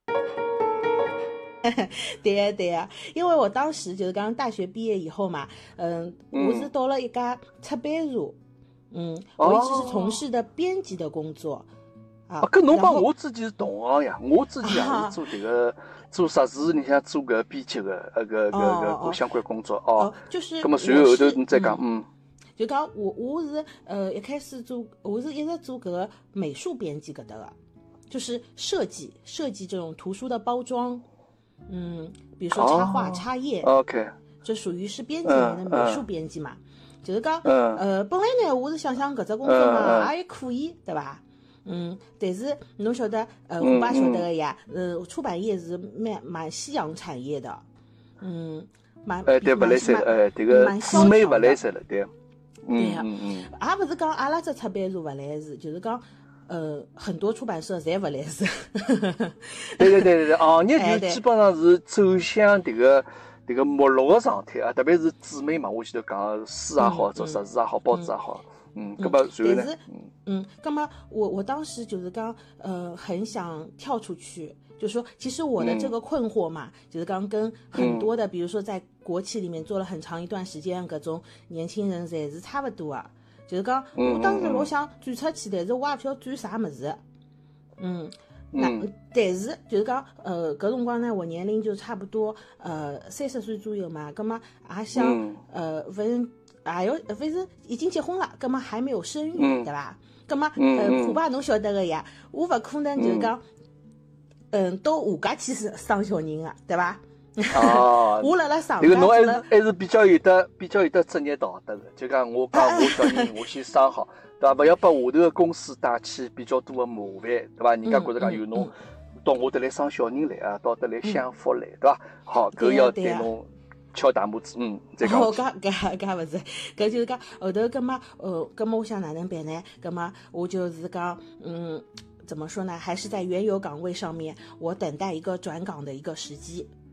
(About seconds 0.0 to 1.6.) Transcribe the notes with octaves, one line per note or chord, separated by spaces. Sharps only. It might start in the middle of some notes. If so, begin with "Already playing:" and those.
A#4
C#5
A#4
A4
A#4
C#5
A#4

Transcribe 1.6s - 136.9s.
对呀、对呀、因为我当时就是讲大学毕业以后嘛，嗯，嗯我是到了一家出版社，嗯，哦我一直是从事的编辑的工作。啊啊，，搿侬帮我自己是同行呀，我自己也啊。是做迭个做杂志，你像做搿编辑个呃搿搿哦搿相关工作哦哦。，就是。葛么随后后头我是你再讲，嗯，就讲我我是呃一开始做，我是一直做搿个美术编辑搿搭个，就是设计设计这种图书的包装，嗯，比如说插画、哦插页，OK，这属于是编辑里面的美术编辑嘛。就是讲，嗯。呃，本来呢，我是想想搿只工作嗯嘛，还可以，对伐？嗯，但是侬晓得，呃，嗯我爸晓得个呀，呃，出版业是蛮蛮夕阳产业的，嗯，蛮哎对，勿来三了，哎，迭个蛮姊妹勿萧条的来三了，对，对嗯呀。嗯嗯，也勿是讲阿拉只出版社勿来事，就是讲，呃，很多出版社侪勿来事。对对对对对，行业就基本上是走向迭个迭个没落个状态啊，特别是姊妹嘛，我前头讲的书也好，嗯做杂志也好，报纸也好，嗯，搿么但是，嗯，干嘛？我我当时就是讲，呃，很想跳出去，就说其实我的这个困惑嘛，就是刚跟很多的，比如说在国企里面做了很长一段时间，各种年轻人侪是差不多啊。就是讲，我当时老想转出去，但是我也不晓得转啥么子。嗯，那但是就是讲，呃，搿辰光呢，我年龄就差不多呃三十岁左右嘛，葛么也想呃，反正也要，反正已经结婚了，葛么还没有生育，对伐？葛么呃，恐怕侬晓得个呀，我勿可能就是讲，嗯，到我家去生小人个，对伐？哦， 我辣辣上，这个侬还是还是比较有的比较有的职业道德的，就讲我讲我小人我先生好，对伐？勿要把下头个公司带去比较多的麻烦，对伐？人家觉着讲有侬到我得来生小人来啊，到得来享福来，对伐？好，搿要对侬敲大拇指，嗯，再讲。哦，搿搿搿勿是，搿就是讲后头搿么呃，搿么我想哪能办呢？搿么我就是讲，嗯，怎么说呢？还是在原有岗位上面，我等待一个转岗的一个时机。